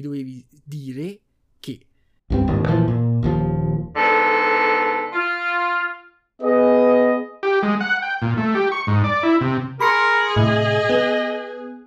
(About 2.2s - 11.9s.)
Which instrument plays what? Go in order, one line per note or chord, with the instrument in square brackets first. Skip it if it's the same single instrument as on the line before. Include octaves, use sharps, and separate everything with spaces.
[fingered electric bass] C#2 G2 C4
D1 D#2 G#2
A#2 E3 F3
A#2
D#1 D#2 F3
[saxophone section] G#2 D3 B3 A4
F4
[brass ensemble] B3 G#4 B4 D#5
[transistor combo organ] G4
G#3
F#5
G5
A#2
A3
G4
C#6
G#2
D5
E4
C3
[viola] G#4 [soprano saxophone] A#4 [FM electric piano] B5 C6 C#7
[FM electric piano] A2 C3 [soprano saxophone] D#5
[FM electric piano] B3